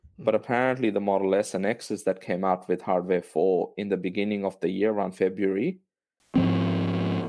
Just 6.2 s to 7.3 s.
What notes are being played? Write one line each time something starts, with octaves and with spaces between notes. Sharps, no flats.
G#2 F3 C4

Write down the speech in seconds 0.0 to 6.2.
hmm. but apparently the model s and x's that came out with hardware 4 in the beginning of the year around february